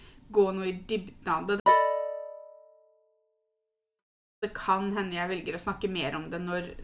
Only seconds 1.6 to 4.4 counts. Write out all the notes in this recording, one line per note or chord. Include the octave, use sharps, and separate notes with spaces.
A4 D5 D#5 B5